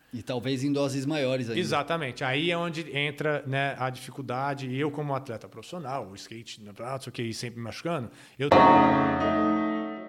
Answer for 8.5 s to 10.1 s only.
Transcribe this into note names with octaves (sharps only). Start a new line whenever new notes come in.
F2 C#3 F#3 A3 D#4
A3 D#4